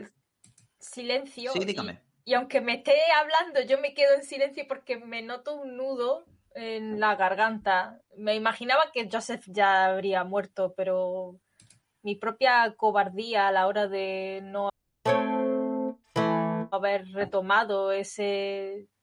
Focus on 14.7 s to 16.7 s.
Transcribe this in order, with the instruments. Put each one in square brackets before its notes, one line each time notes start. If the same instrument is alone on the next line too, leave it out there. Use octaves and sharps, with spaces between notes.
[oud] A3 C4 C#5
E3 A3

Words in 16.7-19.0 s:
haber retomado ese